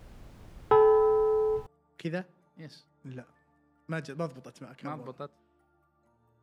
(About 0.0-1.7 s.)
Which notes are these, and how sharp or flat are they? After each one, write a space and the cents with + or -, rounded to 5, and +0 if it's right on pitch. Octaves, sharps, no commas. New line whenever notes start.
A4 -30 G5 +0 B5 +15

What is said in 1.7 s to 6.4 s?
كذا؟ yes لا. ما ما ضبطت معك ما ضبطت.